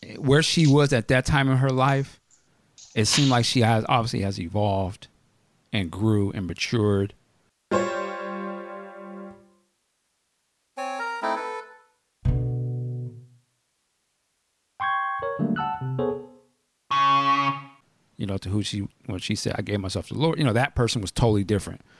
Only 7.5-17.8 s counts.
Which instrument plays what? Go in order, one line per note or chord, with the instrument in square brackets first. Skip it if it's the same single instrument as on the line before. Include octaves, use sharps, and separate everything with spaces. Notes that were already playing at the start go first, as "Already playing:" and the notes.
[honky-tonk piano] G3 F4 C5 C#5
[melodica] C4 C#5 G#5
A#4 A#5
A3 C4 D#4 E4
A4 B4
[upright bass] B2 D3
[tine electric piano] G5 C6 C#6 G6 G#6
A#4 C#5
D3 F#3 G3 A3 A#3
F#5 A5 E6 F#6
C3
B3 G#4 A4 C5 C#5
[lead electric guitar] C#3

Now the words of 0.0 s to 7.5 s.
Where she was at that time in her life, it seemed like she has obviously has evolved and grew and matured.